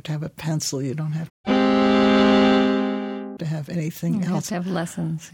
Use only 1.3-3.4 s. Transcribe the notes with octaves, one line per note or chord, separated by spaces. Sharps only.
G#3 C4 G4